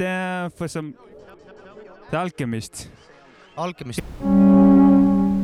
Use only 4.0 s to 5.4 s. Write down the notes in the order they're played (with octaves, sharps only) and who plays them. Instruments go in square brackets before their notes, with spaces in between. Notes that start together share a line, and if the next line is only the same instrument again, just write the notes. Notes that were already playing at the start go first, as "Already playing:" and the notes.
[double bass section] G3 C#4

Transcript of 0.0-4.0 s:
down for some, The Alchemist, Alchemist,